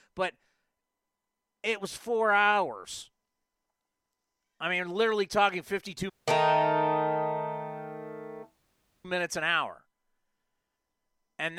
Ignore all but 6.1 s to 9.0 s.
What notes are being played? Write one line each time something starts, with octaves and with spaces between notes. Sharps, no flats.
D#3 A3 D#4